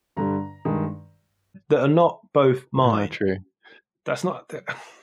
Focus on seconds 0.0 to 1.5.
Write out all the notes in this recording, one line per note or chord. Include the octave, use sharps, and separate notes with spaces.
G2 D3 G3 A#5
G2 D#3 G#3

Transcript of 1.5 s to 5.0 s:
that are not both mine. Oh, true. That's not.